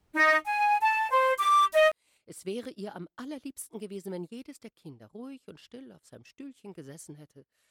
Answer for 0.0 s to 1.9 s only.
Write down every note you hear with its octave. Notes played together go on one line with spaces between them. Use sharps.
D#4
G#5
A5
C5
D6
D#5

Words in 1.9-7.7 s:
Es wäre ihr am allerliebsten gewesen, wenn jedes der Kinder ruhig und still auf seinem Stühlchen gesessen hätte,